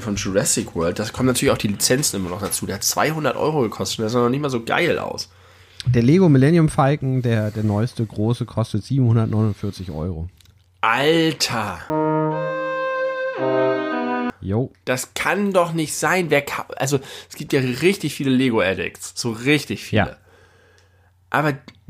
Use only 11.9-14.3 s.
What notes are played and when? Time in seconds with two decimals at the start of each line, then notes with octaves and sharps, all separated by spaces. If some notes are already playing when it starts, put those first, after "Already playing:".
Already playing: D#3
12.33 C5
13.39 C3 D#4
13.92 B3